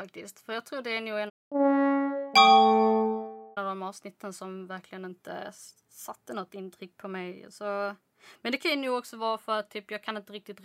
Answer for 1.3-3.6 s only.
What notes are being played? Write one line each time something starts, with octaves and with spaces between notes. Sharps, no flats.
C#4
A3 G5 C#6 D#6